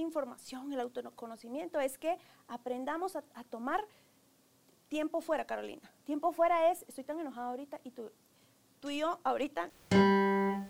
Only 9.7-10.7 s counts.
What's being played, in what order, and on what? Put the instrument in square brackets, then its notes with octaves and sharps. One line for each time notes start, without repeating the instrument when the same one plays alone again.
[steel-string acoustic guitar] G3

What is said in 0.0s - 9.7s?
información, el autoconocimiento, es que aprendamos a tomar tiempo fuera, Carolina. Tiempo fuera es, estoy tan enojada ahorita y tú, tú y yo ahorita